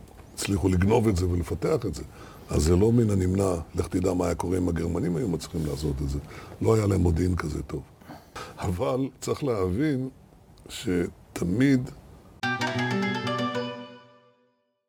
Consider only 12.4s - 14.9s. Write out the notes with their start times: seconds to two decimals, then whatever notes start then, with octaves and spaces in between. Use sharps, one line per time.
12.43 B2 G4
12.59 B2 D#4
12.67 E4
12.74 B2 G#4
12.91 G3 A4
13.02 B2 G#4
13.15 A4
13.23 B2 D5
13.39 B3 D5
13.54 B2 B4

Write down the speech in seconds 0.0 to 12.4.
הצליחו לגנוב את זה ולפתח את זה. אז זה לא מן הנמנע, לך תדע מה היה קורה אם הגרמנים היו מצליחים לעשות את זה. לא היה להם מודיעין כזה טוב. אבל צריך להבין שתמיד,